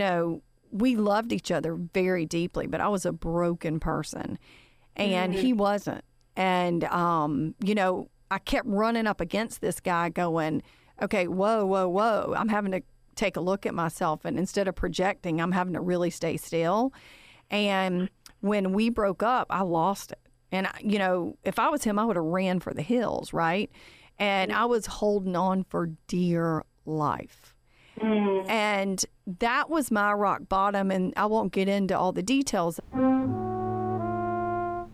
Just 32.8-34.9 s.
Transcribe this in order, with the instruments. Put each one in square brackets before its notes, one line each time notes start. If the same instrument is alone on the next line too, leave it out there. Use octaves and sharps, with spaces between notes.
[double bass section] C4
[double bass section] A2 [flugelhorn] F#4
[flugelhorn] F4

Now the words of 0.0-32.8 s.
know, we loved each other very deeply, but I was a broken person and he wasn't. And, um, you know, I kept running up against this guy going, okay, whoa, whoa, whoa. I'm having to take a look at myself. And instead of projecting, I'm having to really stay still. And when we broke up, I lost it. And, I- you know, if I was him, I would have ran for the hills, right? And I was holding on for dear life. Mm. And that was my rock bottom. And I won't get into all the details